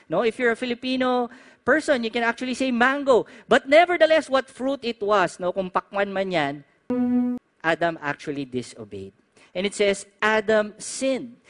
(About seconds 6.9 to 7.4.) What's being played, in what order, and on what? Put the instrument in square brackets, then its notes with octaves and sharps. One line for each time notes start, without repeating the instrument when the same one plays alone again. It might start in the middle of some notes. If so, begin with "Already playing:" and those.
Already playing: [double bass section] B3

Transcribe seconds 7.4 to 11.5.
Adam actually disobeyed. And it says, Adam sinned.